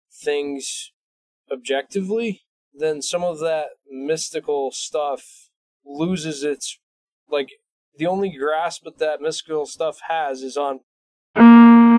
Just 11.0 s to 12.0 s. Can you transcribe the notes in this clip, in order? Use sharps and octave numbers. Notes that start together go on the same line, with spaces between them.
A#3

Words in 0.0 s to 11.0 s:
things objectively, then some of that mystical stuff loses its like the only grasp that that mystical stuff has is on